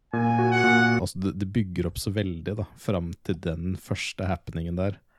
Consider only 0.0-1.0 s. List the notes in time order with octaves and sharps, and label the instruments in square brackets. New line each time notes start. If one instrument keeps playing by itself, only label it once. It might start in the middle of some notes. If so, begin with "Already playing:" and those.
[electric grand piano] A#2 [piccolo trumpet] G#5
[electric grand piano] F#4
[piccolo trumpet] F#5
[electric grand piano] A#2